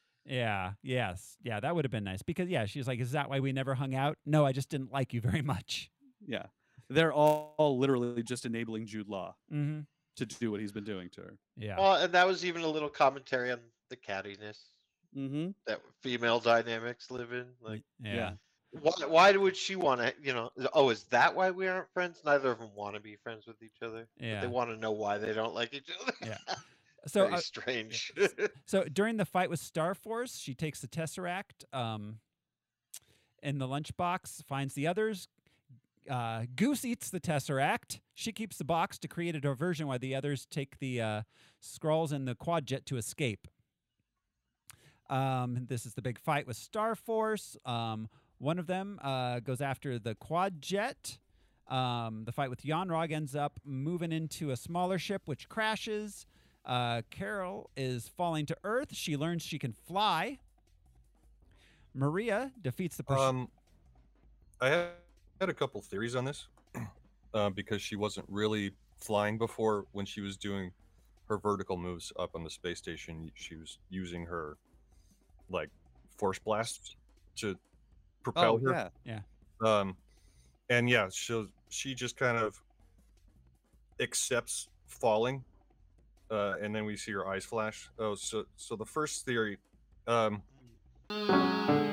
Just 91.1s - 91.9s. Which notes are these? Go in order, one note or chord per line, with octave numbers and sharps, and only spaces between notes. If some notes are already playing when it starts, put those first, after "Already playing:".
Already playing: G#3
F#3 C#4
D3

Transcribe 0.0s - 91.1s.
Yeah. Yes. Yeah. That would have been nice because yeah, she's like, "Is that why we never hung out?" No, I just didn't like you very much. yeah they're all, all literally just enabling jude law Mm-hmm. to do what he's been doing to her Yeah. Well, and that was even a little commentary on the cattiness mm-hmm that female dynamics live in. Like, yeah. Why, why would she want to, you know, oh, is that why we aren't friends? Neither of them want to be friends with each other. but Yeah. They want to know why they don't like each other. Yeah. So Very uh, strange. So during the fight with Star Force, she takes the Tesseract um, in the lunchbox, finds the others. Uh, Goose eats the Tesseract. She keeps the box to create a diversion while the others take the uh, Skrulls and the quad jet to escape. Um, this is the big fight with Star Force. Um, one of them uh, goes after the quad jet. Um, the fight with Yon Rogg ends up moving into a smaller ship, which crashes. Uh, Carol is falling to Earth. She learns she can fly. Maria defeats the person. Um, I had a couple theories on this uh, because she wasn't really flying before when she was doing her vertical moves up on the space station. She was using her like force blasts to propel oh her. yeah Um, and yeah, she she just kind of accepts falling, uh, and then we see her eyes flash. Oh, so so the first theory, um,